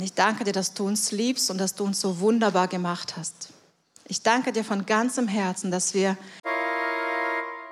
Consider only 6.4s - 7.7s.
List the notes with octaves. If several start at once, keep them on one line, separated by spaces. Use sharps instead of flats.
E4 F4 A#4 C#5 D#5 F5